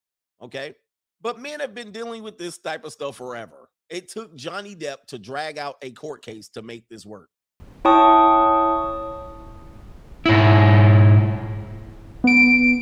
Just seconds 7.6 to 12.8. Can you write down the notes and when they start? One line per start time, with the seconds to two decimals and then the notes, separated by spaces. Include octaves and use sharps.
7.85 E4 C#5 G5 A5 C#6 D#6
10.26 G#2 E4
12.24 B3 D7